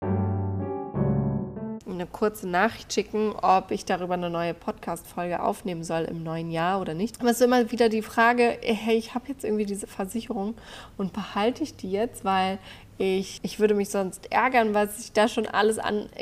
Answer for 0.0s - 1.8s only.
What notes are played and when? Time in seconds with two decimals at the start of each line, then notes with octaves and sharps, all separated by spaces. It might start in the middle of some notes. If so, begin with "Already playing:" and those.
0.02 G2 F#3 A3 G4
0.60 C#4 G4
0.94 C#2 A2 F#3 G3
1.56 A3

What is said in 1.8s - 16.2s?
eine kurze Nachricht schicken, ob ich darüber eine neue Podcast-Folge auf aufnehmen soll im neuen Jahr oder nicht. Aber es ist immer wieder die Frage, hey, ich habe jetzt irgendwie diese Versicherung und behalte ich die jetzt, weil ich, ich würde mich sonst ärgern, was ich da schon alles an